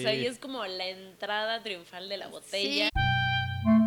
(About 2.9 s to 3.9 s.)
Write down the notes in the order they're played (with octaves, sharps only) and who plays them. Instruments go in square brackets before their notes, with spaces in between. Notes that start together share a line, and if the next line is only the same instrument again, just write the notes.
[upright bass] F#2 B2 [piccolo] G5
[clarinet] A3 [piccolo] C6